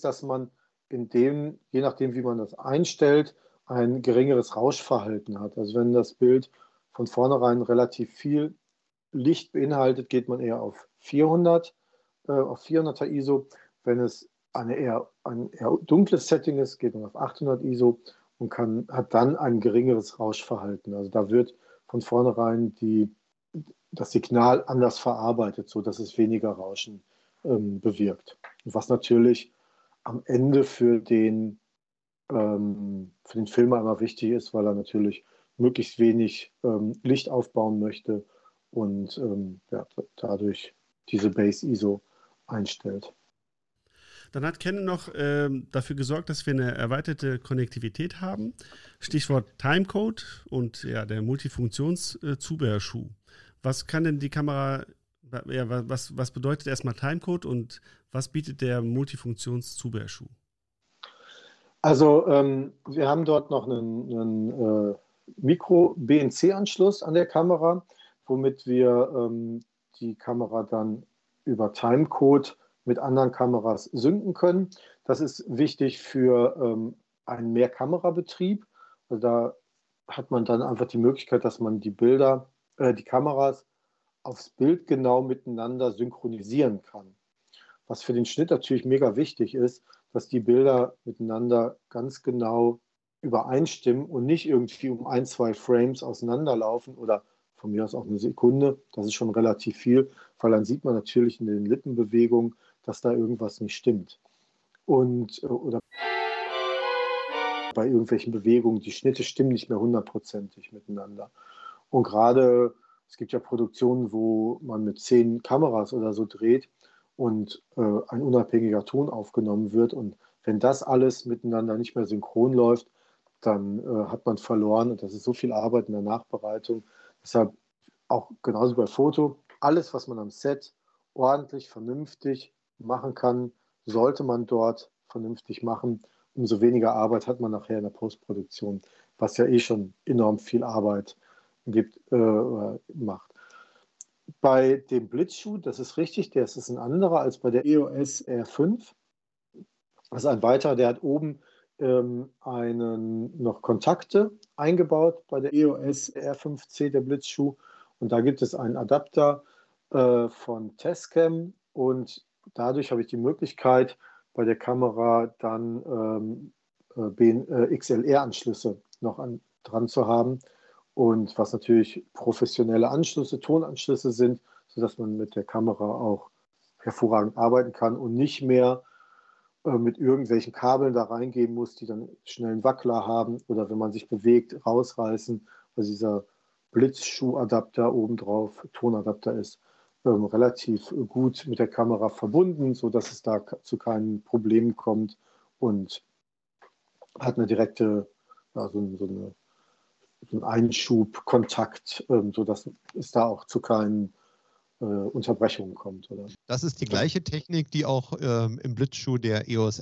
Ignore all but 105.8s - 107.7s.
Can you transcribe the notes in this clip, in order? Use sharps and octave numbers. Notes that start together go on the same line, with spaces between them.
F#4 G4 A4 F5 G#5 B6
F#4 C5 E5 D6 F#6
B4 C5 G#5 C6
D4 A#4 F#5 D6